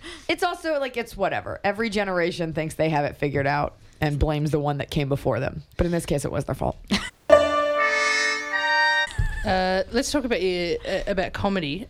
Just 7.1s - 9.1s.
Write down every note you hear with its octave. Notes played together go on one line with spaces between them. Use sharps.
D4 D5
B3 D#4 A4
G5 A#5